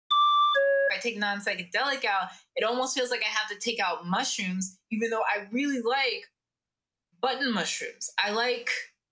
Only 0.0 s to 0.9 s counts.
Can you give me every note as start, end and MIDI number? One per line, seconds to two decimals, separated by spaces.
0.11 0.53 86
0.55 0.87 73